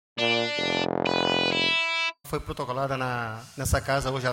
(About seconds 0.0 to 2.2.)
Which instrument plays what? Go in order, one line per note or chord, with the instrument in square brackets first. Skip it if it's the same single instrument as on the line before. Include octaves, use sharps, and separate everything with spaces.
[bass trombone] A#2 [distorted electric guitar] D4
[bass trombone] F1
[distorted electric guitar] B4
E4